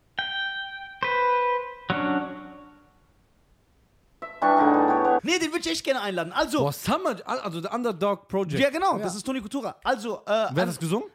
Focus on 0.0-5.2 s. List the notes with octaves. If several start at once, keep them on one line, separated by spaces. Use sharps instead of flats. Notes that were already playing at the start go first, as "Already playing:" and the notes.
G5
B4 C5
F#3 C#4 D4
E5
E3 G3 D4 C#6
A2 D3 D#4 G#4
E3
B3 G4 C#5
B3 C#5